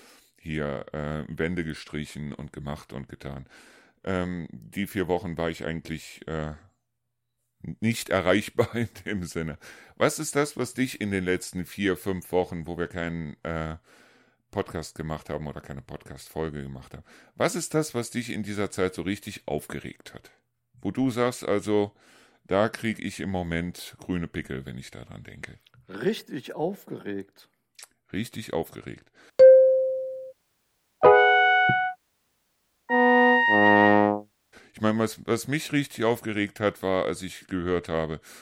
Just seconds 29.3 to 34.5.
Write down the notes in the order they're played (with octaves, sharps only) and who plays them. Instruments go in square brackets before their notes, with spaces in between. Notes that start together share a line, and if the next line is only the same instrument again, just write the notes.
[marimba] C5
[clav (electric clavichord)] G#4 B4 D#5 [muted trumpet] F#5
[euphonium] B3 [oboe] A#5
[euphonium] G#2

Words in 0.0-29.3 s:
hier äh, Wände gestrichen und gemacht und getan. Ähm, die vier Wochen war ich eigentlich äh, nicht erreichbar in dem Sinne. Was ist das, was dich in den letzten vier, fünf Wochen, wo wir keinen äh, Podcast gemacht haben oder keine Podcast-Folge gemacht haben, was ist das, was dich in dieser Zeit so richtig aufgeregt hat? Wo du sagst, also, da kriege ich im Moment grüne Pickel, wenn ich daran denke. Richtig aufgeregt. Richtig aufgeregt.